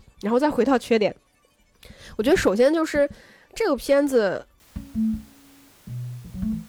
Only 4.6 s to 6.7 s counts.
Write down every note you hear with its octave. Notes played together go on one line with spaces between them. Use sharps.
C#4
A3
C#4
B2
E3
F#3
A3
E3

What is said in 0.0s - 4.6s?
然后再回到缺点。我觉得首先就是这个片子，